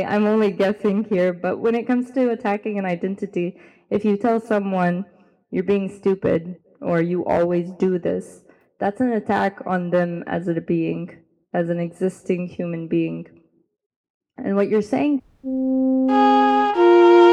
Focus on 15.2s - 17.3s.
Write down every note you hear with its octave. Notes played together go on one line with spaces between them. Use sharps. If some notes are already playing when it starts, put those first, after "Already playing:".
C4
G#4
F4 A#4